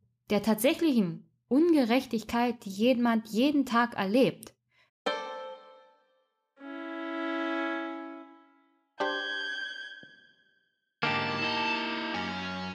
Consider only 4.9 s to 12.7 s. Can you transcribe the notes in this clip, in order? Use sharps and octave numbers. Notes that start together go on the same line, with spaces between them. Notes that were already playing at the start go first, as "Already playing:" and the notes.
A4 C5 D5
C#4 E4
D4 G4 C5 G6 G#6
G#2 D3 A#3 D#4 G4 A5
E4 D#5
F#2 C#4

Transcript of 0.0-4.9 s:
der tatsächlichen Ungerechtigkeit, die jemand jeden Tag erlebt.